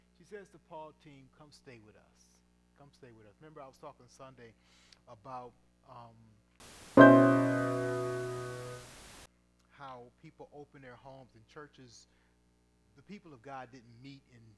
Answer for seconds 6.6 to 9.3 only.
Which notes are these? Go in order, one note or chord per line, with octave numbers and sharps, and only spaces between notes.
B2 C#4 E4 C5 G6